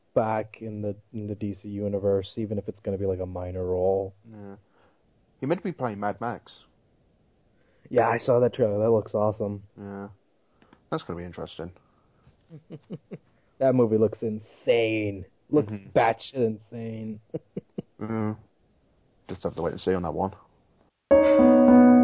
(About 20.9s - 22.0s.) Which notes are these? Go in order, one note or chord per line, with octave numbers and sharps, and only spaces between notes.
D#4 C#5
B3
B3